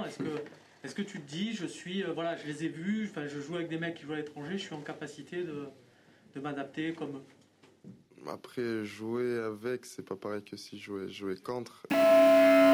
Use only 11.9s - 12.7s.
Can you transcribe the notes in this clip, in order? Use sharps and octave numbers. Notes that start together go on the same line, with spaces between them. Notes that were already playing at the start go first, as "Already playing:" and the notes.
C#4 E5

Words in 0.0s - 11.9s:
Est-ce que, tu te dis, je suis, voilà, je les ai vus, je joue avec des mecs qui jouent à l'étranger, je suis en capacité de, m'adapter comme après, jouer avec, c'est pas pareil que si jouer, jouer contre.